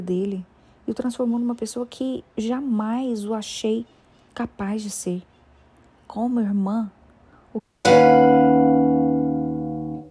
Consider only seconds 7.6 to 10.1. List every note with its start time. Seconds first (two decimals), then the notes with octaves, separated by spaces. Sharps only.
7.85 D#2 C#4 B4 F5 F#5